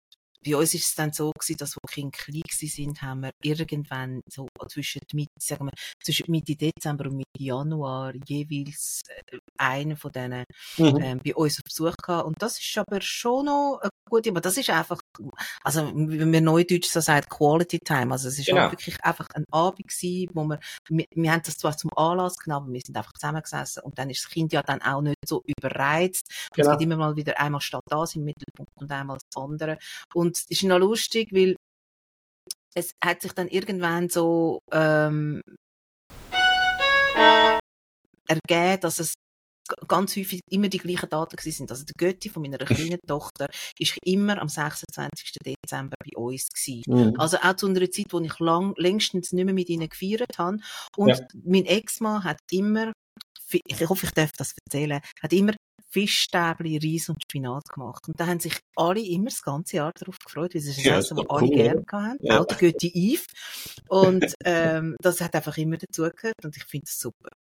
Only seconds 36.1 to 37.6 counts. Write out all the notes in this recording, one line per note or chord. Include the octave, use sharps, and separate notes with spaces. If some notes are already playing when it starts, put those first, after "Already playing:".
F#5 F#6
C#5
A3 D#4